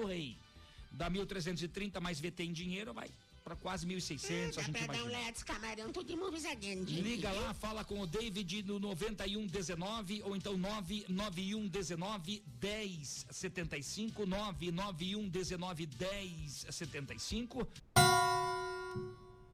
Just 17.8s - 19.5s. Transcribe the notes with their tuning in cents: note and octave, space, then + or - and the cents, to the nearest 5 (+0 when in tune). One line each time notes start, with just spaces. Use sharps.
F#4 +0 F5 +25 B5 +15